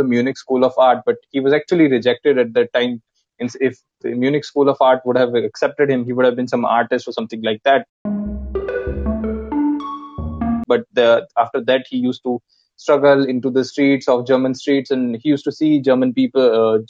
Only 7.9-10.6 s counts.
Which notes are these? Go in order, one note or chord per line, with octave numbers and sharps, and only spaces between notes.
G#3
C2
G4
B4
C#2
A3
A4
D4
C#6
D#2
A#3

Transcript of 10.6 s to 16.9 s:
But the, after that he used to struggle into the streets of german streets and he used to see german people uh,